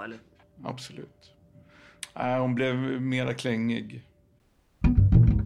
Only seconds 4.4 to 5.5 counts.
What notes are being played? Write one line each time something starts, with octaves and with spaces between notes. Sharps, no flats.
B3
G2
A#2 E3
G#1 D#2